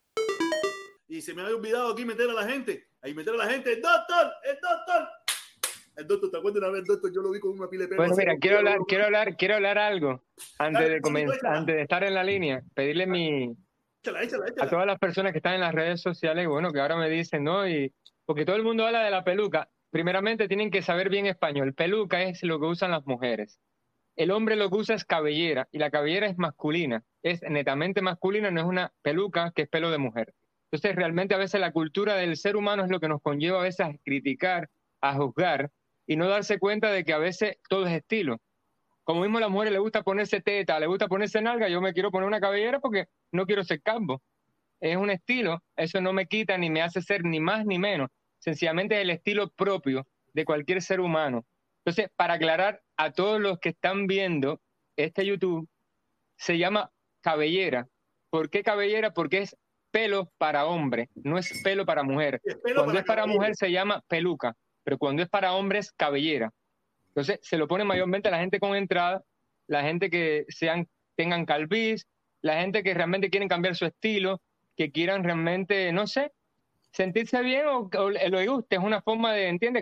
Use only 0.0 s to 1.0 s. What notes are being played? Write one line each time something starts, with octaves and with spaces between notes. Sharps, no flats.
A4
G4
E4
D#5
G4